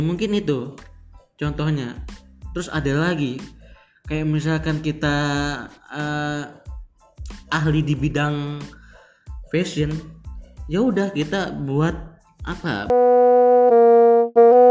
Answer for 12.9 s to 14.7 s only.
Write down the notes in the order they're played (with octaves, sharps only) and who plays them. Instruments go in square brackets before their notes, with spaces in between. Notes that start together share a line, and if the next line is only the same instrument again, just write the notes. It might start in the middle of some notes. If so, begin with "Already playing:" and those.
Already playing: [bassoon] B3
A#3
A#3
B3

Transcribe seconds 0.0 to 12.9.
mungkin itu contohnya. Terus ada lagi kayak misalkan kita uh, ahli di bidang fashion ya udah kita buat apa?